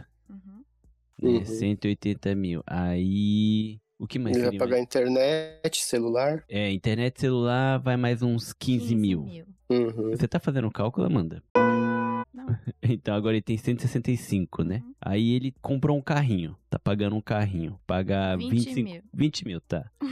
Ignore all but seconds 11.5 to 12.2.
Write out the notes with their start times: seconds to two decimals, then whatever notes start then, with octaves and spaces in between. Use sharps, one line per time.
11.55 A#2 B4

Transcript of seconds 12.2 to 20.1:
Não. Então agora ele tem 165, né? Uhum. Aí ele comprou um carrinho. Tá pagando um carrinho. Paga 20 25. mil. 20 mil, tá.